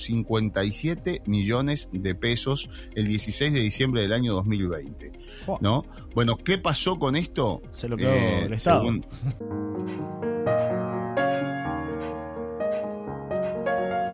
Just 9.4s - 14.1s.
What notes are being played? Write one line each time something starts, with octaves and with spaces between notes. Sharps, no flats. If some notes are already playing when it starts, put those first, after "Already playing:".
Already playing: G#2 A#3
G#2
F#3
D#3
A#3
A#2 D#5
F#3
F#3
C#3 C#5 F5
C#3
D#2
A#3
A#3
A#3
G#3 D#5
G#3
C#2
F#3 D#5
A#3
C#5 F5
F#3
F5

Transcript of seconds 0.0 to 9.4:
57 millones de pesos el 16 de diciembre del año 2020. Oh. ¿No? Bueno, ¿qué pasó con esto? Eh, Se lo quedó el Estado.